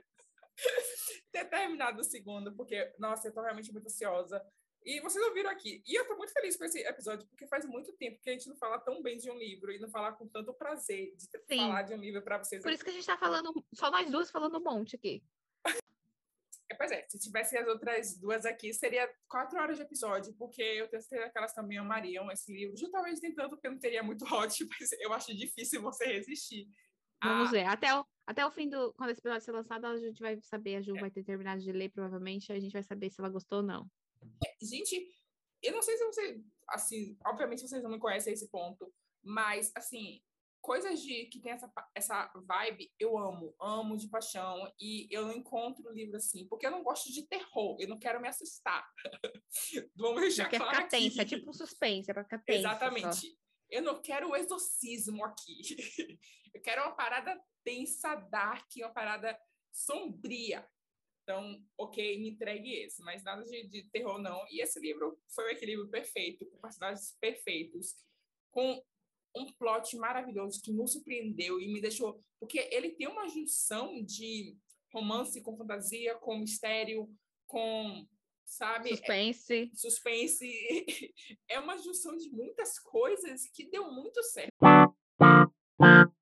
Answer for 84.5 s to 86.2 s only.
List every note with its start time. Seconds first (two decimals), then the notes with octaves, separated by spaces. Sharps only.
84.62 D3 F#3 B3 D4
85.21 D3 F3 A#3
85.80 D3 F3 A#3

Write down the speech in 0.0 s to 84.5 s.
Ter terminado o segundo, porque, nossa, eu tô realmente muito ansiosa. E vocês ouviram aqui. E eu tô muito feliz com esse episódio, porque faz muito tempo que a gente não fala tão bem de um livro e não falar com tanto prazer de Sim. falar de um livro para vocês. Por isso que a gente tá falando, só nós duas falando um monte aqui. É, pois é, se tivesse as outras duas aqui, seria quatro horas de episódio, porque eu tenho certeza que elas também amariam esse livro. Justamente nem tanto, porque não teria muito hot, mas eu acho difícil você resistir. Vamos ah, ver. Até o, até o fim do. Quando esse episódio ser lançado, a gente vai saber. A Ju é. vai ter terminado de ler, provavelmente. A gente vai saber se ela gostou ou não. Gente, eu não sei se você, assim, obviamente vocês não me conhecem esse ponto, mas, assim, coisas de que tem essa, essa vibe, eu amo, amo de paixão. E eu não encontro livro assim, porque eu não gosto de terror, eu não quero me assustar. Vamos deixar Quer claro ficar aqui. tensa, é tipo um suspense, é pra ficar tensa. só. Exatamente. Eu não quero o exorcismo aqui. Eu quero uma parada tensa, dark, uma parada sombria. Então, ok, me entregue esse, mas nada de, de terror não. E esse livro foi o equilíbrio perfeito, com personagens perfeitos, com um plot maravilhoso que nos surpreendeu e me deixou... Porque ele tem uma junção de romance com fantasia, com mistério, com, sabe, Suspense, suspense. É uma junção de muitas coisas que deu muito certo.